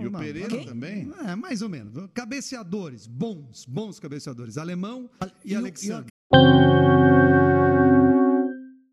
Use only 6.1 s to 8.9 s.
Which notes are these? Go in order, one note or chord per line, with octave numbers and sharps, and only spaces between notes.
F#2 C#3 E3 C4 C#4 F#4 G6